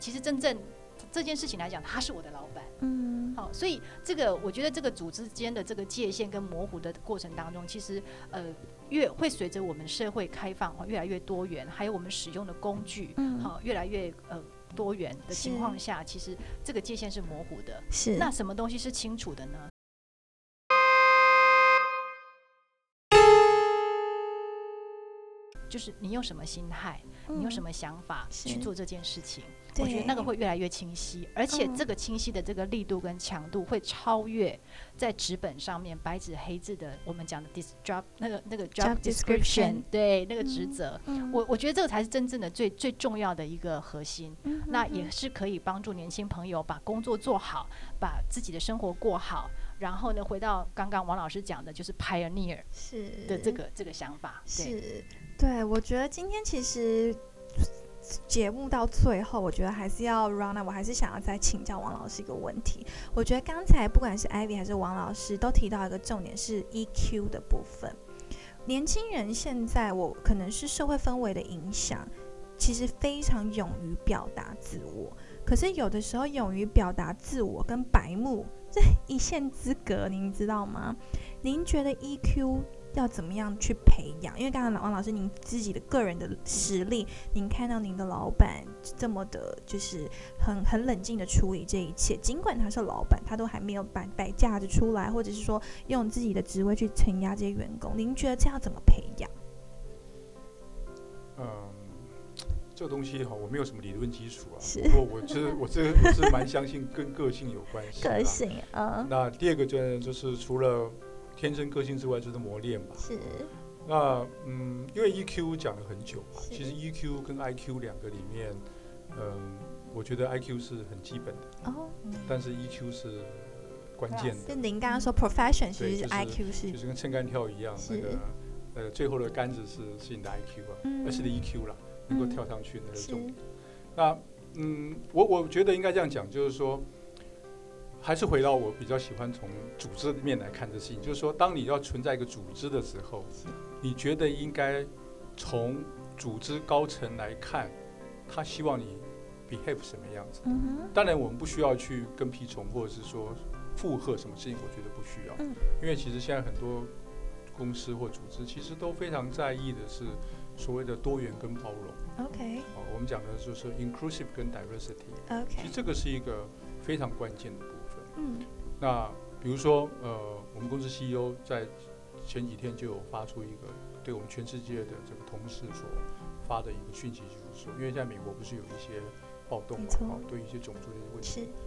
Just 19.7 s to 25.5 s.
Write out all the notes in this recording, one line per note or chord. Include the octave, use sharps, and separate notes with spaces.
C5 D#6
G#4 A4